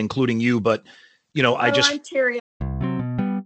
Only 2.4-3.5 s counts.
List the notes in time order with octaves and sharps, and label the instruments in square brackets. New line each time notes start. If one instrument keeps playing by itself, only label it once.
[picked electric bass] C2
C3 F#3 C4
B2
G3 B3